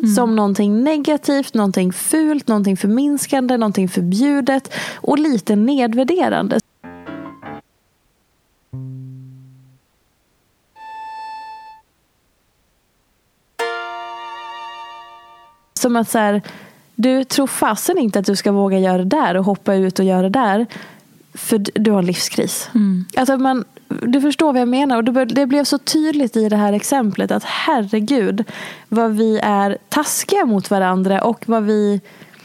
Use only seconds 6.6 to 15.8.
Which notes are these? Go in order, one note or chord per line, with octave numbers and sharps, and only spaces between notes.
F2
G2 D#3 C#4 E4
C6
G#1 D2
C3
A5
F4 A#4 D5 F5 A#5